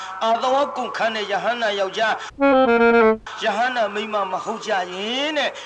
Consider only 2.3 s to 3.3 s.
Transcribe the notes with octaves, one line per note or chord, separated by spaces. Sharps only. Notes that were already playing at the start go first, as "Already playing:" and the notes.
C#4
C4
A#3
A#3
A#3
A3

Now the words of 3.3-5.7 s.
ယဟန္တာမိန်းမမဟုတ်ကြရင်တဲ့